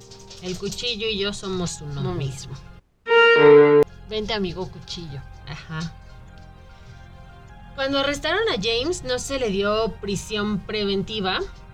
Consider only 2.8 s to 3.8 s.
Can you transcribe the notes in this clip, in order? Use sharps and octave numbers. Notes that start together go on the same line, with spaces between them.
A#4
D3